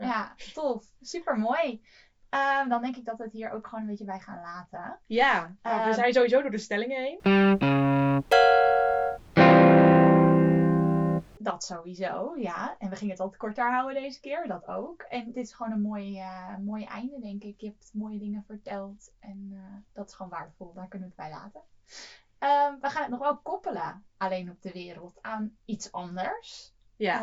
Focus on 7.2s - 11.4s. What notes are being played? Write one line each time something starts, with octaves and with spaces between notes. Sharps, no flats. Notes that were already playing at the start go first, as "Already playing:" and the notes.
G3
C#3
A#4 C#5 F5 F#5 F6 G#6
E3 G3 C4 F4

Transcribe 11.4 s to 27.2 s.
Dat sowieso, ja. En we gingen het wat korter houden deze keer, dat ook. En dit is gewoon een mooi, mooi einde, denk ik. Je hebt mooie dingen verteld en eh, dat is gewoon waardevol. Daar kunnen we het bij laten. Ehm, we gaan het nog wel koppelen, alleen op de wereld, aan iets anders. Ja.